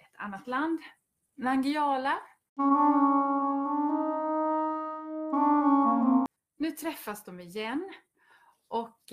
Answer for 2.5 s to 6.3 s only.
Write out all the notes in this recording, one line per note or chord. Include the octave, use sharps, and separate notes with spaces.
C#4
C#4
D4
C#4
C#4
D4
D#4
C#4
D4
C#4
A#3
C4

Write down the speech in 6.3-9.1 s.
Nu träffas de igen. Och